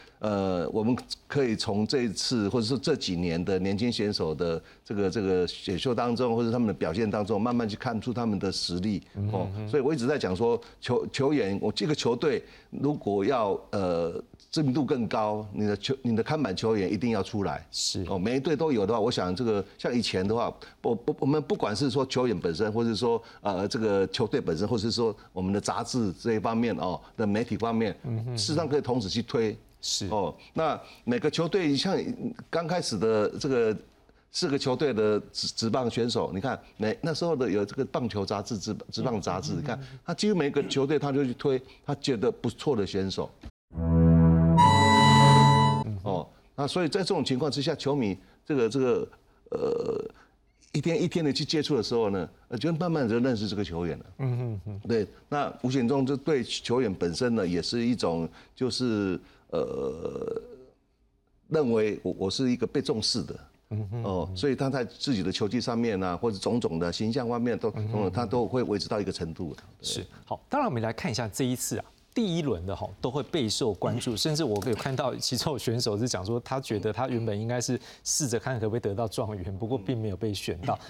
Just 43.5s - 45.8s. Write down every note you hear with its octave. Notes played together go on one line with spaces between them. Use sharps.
E2 E3
G2 C#3 A3 A5 B5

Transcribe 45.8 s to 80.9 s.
哦。那所以在这种情况之下，球迷这个这个呃一天一天的去接触的时候呢，呃就慢慢就认识这个球员了。嗯嗯嗯。对，那无形中这对球员本身呢，也是一种就是呃认为我我是一个被重视的。嗯嗯。哦，所以他在自己的球技上面呢，或者种种的形象方面都，嗯他都会维持到一个程度。是。好，当然我们来看一下这一次啊。第一轮的哈都会备受关注，甚至我有看到其中有选手是讲说，他觉得他原本应该是试着看可不可以得到状元，不过并没有被选到。